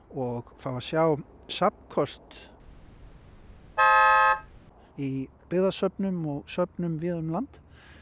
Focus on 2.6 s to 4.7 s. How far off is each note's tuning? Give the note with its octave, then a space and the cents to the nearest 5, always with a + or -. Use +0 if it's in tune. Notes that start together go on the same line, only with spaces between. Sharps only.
C5 +25 D#5 +40 A5 -35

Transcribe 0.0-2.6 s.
og fá að sjá sapkost